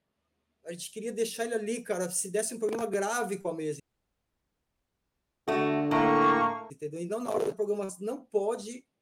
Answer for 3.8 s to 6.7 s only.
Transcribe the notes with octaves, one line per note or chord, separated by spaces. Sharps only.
D3 A3 F#4
A2 A#3 C#6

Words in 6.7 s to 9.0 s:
entendeu? E não na hora do programa, não pode,